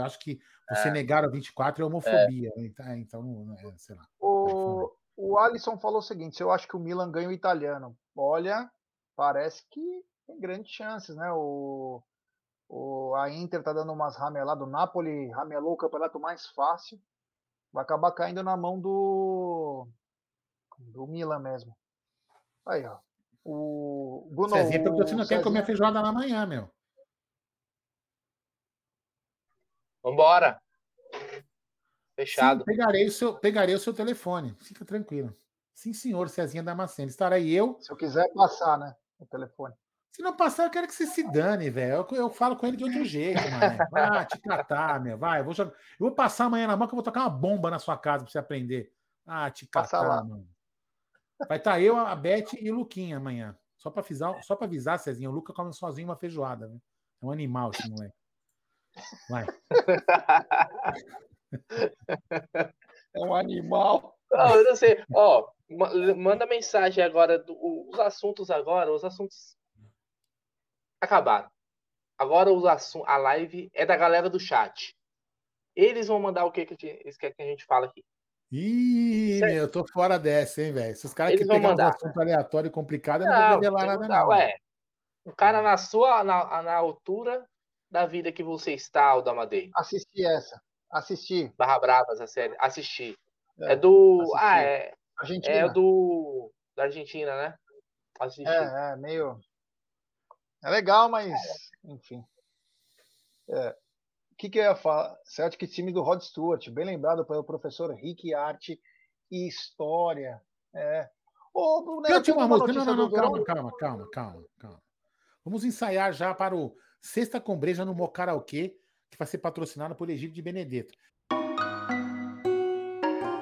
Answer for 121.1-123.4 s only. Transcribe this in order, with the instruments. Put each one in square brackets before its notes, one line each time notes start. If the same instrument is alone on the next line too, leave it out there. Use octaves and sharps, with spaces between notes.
[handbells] C4 E4 C#6 [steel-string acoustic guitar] D#4
[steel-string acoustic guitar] G#2 [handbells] D#6 F#6
[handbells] B3 B6
[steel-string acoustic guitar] F#4
[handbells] D#4 C#5 A#5
[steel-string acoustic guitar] F4 G4